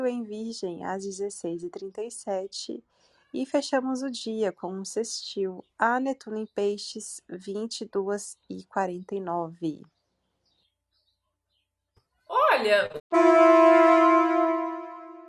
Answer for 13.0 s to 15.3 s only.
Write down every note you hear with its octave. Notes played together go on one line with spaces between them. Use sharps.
E4 F4